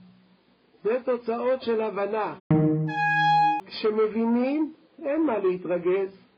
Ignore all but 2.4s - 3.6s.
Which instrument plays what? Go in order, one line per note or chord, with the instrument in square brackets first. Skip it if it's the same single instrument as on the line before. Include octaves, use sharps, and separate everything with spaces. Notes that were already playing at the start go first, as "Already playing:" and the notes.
[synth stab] D#3
[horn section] G#5